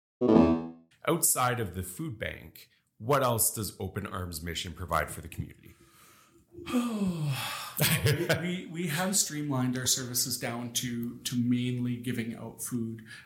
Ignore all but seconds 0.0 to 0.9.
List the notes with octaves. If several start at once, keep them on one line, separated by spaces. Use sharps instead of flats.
B2
A2
E2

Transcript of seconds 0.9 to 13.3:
Outside of the food bank, what else does Open Arms Mission provide for the community? we, we have streamlined our services down to to mainly giving out food,